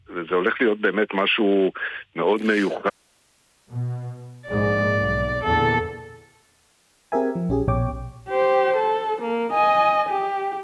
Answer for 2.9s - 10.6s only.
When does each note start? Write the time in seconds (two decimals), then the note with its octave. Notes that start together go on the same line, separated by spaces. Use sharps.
3.69 B2
4.48 A#1 G#2 G#3 D5
4.99 B1
5.44 E2 A#2 D3 A4
7.12 C4 G4 G#4 A#4 E5 G#5
7.35 F3
7.49 A#1 C#4 G4 G#4
7.68 A#1 B2 C#5 G5 D6
8.28 G4 C5
8.77 A4
9.22 A#3
9.53 D#5 G#5
10.09 G4